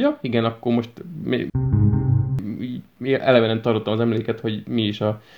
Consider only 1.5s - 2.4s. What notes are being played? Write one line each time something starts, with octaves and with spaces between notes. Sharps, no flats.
C3
G#2
C3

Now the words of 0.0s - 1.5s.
ja, igen, akkor most